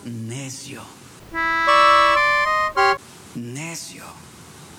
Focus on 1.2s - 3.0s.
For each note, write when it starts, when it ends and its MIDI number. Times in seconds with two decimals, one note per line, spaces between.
1.34 2.14 64
1.68 2.16 74
1.68 2.16 85
1.68 2.16 88
2.16 2.42 74
2.16 2.67 84
2.46 2.67 75
2.77 2.92 67
2.77 2.92 73
2.77 2.92 84
2.77 2.92 89